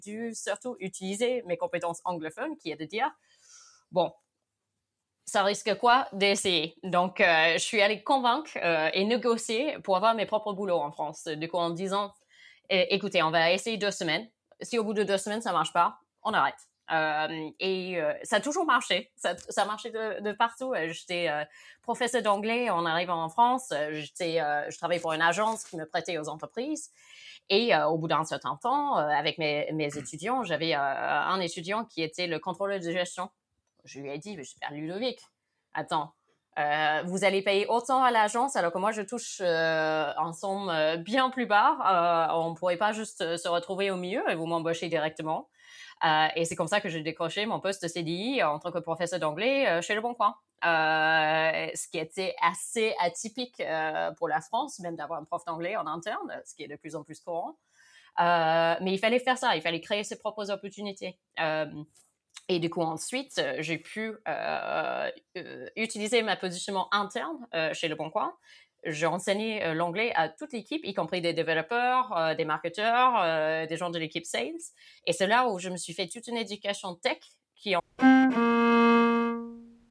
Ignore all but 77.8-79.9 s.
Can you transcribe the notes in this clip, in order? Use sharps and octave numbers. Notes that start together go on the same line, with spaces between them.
C4
A#3